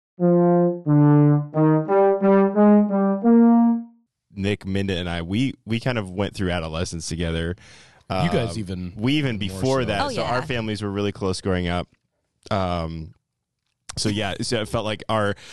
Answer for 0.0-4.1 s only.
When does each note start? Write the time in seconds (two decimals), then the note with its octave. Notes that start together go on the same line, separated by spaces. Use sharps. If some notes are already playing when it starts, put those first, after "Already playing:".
0.20 F3
0.87 D3
1.54 D#3
1.87 G3
2.21 G3
2.55 G#3
2.89 G3
3.23 A#3